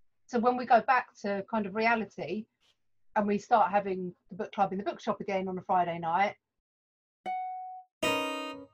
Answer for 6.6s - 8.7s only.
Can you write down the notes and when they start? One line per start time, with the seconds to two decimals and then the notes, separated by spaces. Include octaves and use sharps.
7.26 F#5
8.03 C#4 D#4 A#4 B4